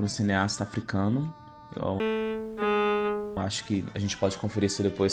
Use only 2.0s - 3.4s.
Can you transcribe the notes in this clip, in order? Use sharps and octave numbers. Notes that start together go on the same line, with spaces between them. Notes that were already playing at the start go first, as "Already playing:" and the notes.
Already playing: A3
G#3